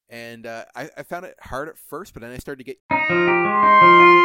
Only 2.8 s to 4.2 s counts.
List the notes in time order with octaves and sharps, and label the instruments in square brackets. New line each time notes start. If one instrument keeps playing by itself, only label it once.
[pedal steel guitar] D#4 [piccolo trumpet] A#5
[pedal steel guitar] F3
G4
[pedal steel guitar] G#3 [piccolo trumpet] C6
[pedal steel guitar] D#4
F3
F4